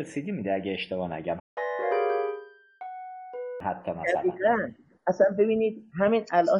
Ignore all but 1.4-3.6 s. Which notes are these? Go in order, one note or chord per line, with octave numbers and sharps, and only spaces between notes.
B4 D5 E5 G#5 C6 A#6
F#4 A#4 C#5 F5
G4 G#4 B5 G6 D7
G6
F#5
B4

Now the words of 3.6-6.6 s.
حتی مثلا. اصلا ببینید همین الان